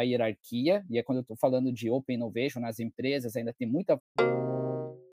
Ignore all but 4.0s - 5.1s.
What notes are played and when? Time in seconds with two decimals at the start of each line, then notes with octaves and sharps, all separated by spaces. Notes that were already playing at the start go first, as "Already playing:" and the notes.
4.18 C3 D#3 A#3 F#4 C5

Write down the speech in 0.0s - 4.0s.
hierarquia, e é quando eu estou falando de Open Innovation nas empresas, ainda tem muita